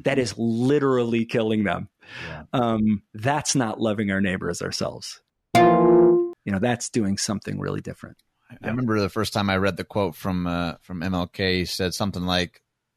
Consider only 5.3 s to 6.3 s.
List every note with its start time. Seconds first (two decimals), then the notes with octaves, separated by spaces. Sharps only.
5.55 E3 F3 A#3 F4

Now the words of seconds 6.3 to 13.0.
You know, that's doing something really different. I remember the first time I read the quote from uh, from MLK. He said something like,